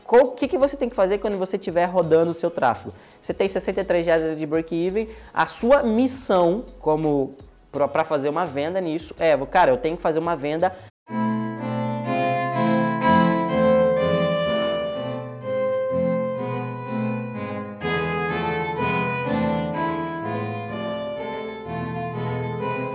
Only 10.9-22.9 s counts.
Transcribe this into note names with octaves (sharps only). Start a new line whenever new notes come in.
B2 A3 C4 E4
B2 A3 C4 D4
C3 G#3 C4 F4
C3 E3 A3 C4 E4
F2 D3 F3 A3 C4 E4
E2 D3 A3 C4 C5
F2 E3 G#3 C4 D5
D2 C3 E3
B2 A3 C4
G#2 G#3 C4 C5
F2 C3 F3 A3 C4 C5
B2 G#3 B3 B4
B2 A3 C4
G#2 G#3 C4
E2 D3 G#3 B3 G#4
E2 D3 F3 A3 A4
F2 C3 G#3 B3 B4
E2 D3 A3 C4 D4
E2 D3 G#3 E4
A2 G#3 B3 F4
D2 C3 F3 D5
D2 C3 G#3 A4
E2 B2 A3 F4
E2 B2 G#3 B3 A4
C3 G#3 C4 B4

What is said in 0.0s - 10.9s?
O que, que você tem que fazer quando você estiver rodando o seu tráfego? Você tem 63 reais de break-even. A sua missão como para fazer uma venda nisso é, cara, eu tenho que fazer uma venda